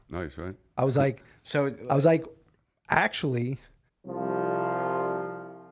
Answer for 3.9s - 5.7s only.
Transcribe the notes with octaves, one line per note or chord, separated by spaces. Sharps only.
C2 F3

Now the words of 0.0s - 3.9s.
Nice, right? I was like, So I was like, actually,